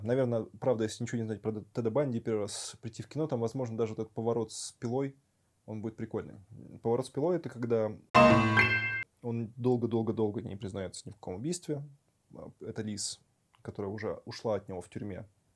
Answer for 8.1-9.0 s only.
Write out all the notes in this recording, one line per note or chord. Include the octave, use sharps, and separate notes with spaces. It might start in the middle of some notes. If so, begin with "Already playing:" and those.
C#2 A#3 D#5 C6 E7
A2
G6 C7 E7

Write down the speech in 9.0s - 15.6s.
он долго-долго-долго не признается ни в каком убийстве. Это Лиз, которая уже ушла от него в тюрьме,